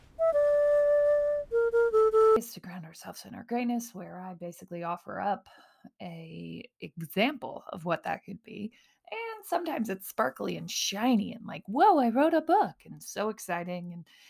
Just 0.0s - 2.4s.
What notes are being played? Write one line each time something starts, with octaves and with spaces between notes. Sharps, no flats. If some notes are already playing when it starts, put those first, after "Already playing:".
E5
D5
A#4
A#4
A4
A4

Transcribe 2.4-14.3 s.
is to ground ourselves in our greatness, where I basically offer up a example of what that could be. And sometimes it's sparkly and shiny and like, whoa, I wrote a book and so exciting. And